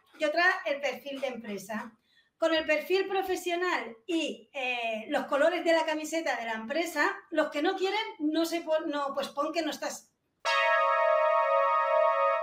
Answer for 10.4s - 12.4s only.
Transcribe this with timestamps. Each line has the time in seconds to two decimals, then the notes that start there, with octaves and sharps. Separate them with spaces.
10.45 C#5 D#5 E5 A#5 C#6 D#6